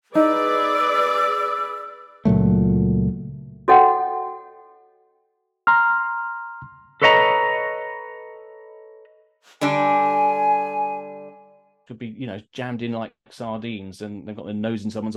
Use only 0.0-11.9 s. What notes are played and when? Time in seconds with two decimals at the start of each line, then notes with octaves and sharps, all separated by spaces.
0.15 D#4 G#4 B4 D5 E6
2.25 C#2 A#2 F#3 A3
3.68 F#4 A4 C#5 D#5 F#5 G5
5.67 A#5 C6 F6
7.02 A4 B4 C#5 D#5 F#5 A#5
9.61 D3 G3 D4 G#5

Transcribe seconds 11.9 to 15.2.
could be, you know, jammed in like sardines and they've got their nose in someone's